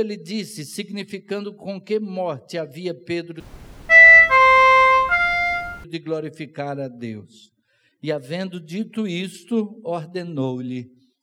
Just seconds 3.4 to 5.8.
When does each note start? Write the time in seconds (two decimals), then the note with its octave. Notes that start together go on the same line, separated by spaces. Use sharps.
3.90 E5
4.31 C5
5.10 F5